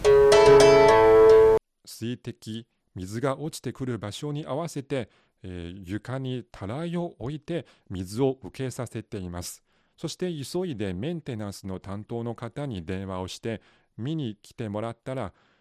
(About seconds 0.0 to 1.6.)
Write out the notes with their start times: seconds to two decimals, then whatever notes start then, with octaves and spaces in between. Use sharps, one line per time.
0.05 C#3
0.32 E4 A4
0.46 C#3
0.60 E4 A4
0.88 A2
1.29 A2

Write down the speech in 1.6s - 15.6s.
水滴、水が落ちてくる場所に合わせて、えー、床にたらいを置いて水を受けさせています。そして急いでメンテナンスの担当の方に電話をして見に来てもらったら、